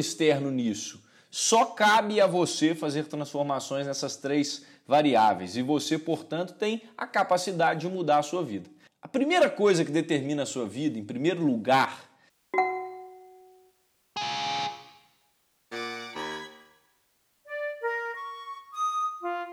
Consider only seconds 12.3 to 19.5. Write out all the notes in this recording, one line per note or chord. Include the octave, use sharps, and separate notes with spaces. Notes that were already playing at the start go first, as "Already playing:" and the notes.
F#4 F#5
F4 G#4
A#2 F#5 D6
D#2 B5 G#6
D5
A#4
C#6
D#6
F4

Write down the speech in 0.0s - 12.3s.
externo nisso. Só cabe a você fazer transformações nessas três variáveis e você, portanto, tem a capacidade de mudar a sua vida. A primeira coisa que determina a sua vida, em primeiro lugar,